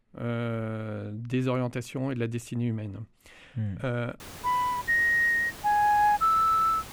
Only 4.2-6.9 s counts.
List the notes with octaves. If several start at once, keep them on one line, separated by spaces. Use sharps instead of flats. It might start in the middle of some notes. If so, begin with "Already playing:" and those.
B5
A#6
G#5
E6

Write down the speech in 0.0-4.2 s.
des orientations et de la destinée humaine. Hmm.